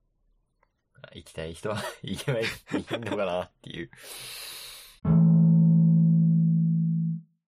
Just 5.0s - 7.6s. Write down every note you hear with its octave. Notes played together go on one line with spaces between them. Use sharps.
E3 G#3 A3